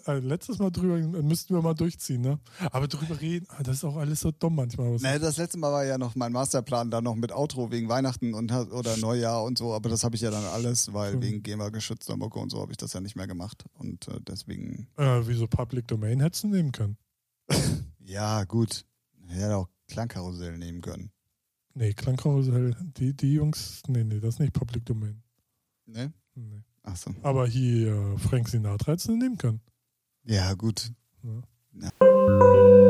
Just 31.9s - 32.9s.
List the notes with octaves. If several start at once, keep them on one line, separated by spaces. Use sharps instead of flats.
G3 C5
G2
B4
G3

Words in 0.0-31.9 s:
äh, letztes Mal drüber, müssten wir mal durchziehen, ne? Aber drüber reden, ah, das ist auch alles so dumm manchmal. Was Nee, das letzte Mal war ja noch mein Masterplan dann noch mit Outro wegen Weihnachten und oder Neujahr und so, aber das habe ich ja dann alles, weil Stimmt. wegen GEMA geschützter Mucke und so habe ich das ja nicht mehr gemacht und äh, deswegen äh, wieso Public Domain hättest du nehmen können? ja gut, hätte auch Klangkarussell nehmen können. Nee, Klangkarussell, die, die Jungs, nee, nee, das ist nicht Public Domain. Ne? Nee. Ach so. Aber hier Frank Sinatra hättest du nehmen können. Ja gut, Ja.